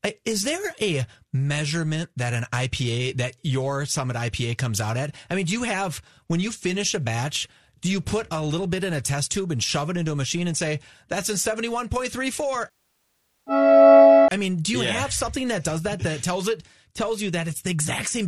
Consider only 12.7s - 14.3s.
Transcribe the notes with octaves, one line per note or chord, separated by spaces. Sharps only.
C#4 E5